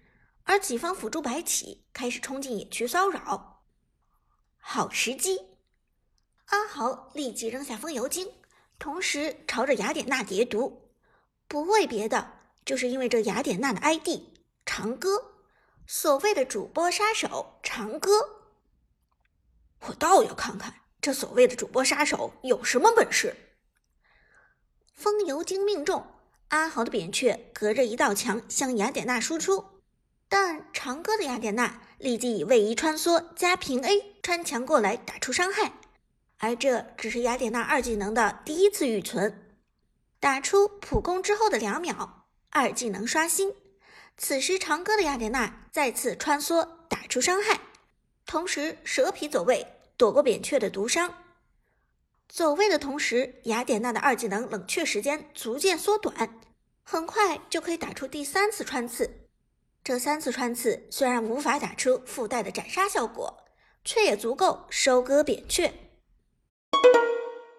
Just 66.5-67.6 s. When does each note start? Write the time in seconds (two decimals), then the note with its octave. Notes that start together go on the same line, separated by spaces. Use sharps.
66.73 C#6
66.84 B4
66.94 A#4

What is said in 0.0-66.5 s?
而己方辅助白起开始冲进野区骚扰，好时机！阿豪立即扔下风油精，同时朝着雅典娜叠毒，不为别的，就是因为这雅典娜的 ID 长歌，所谓的主播杀手长歌。我倒要看看这所谓的主播杀手有什么本事！风油精命中。阿豪的扁鹊隔着一道墙向雅典娜输出，但长歌的雅典娜立即以位移穿梭加平 A 穿墙过来打出伤害，而这只是雅典娜二技能的第一次预存，打出普攻之后的两秒，二技能刷新。此时长歌的雅典娜再次穿梭打出伤害，同时蛇皮走位躲过扁鹊的毒伤。走位的同时，雅典娜的二技能冷却时间逐渐缩短，很快就可以打出第三次穿刺。这三次穿刺虽然无法打出附带的斩杀效果，却也足够收割扁鹊。